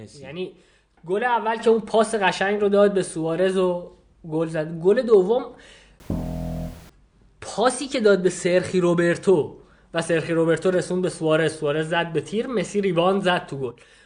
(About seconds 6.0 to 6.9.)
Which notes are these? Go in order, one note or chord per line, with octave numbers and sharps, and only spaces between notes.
E1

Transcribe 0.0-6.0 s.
مسی. یعنی گل اول که اون پاس قشنگ رو داد به سوارز و گل زد. گل دوم